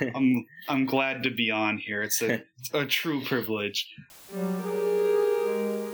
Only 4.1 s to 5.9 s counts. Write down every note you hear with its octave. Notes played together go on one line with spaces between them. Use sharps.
F#3 G3
G4 G#4 A#4
G#3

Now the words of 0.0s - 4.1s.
I'm I'm glad to be on here. It's a it's a true privilege.